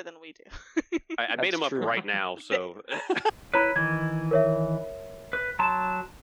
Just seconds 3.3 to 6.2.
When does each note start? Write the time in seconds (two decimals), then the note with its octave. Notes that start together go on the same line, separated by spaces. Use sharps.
3.54 E4 B4 C#5 A#5 B5
3.76 D#3 E3 G#6
4.31 A#4 C#5 E5
5.33 B4
5.59 F#3 A5 A#5 C6 E7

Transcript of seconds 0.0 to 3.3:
than we do. I, I made them up true. right now, so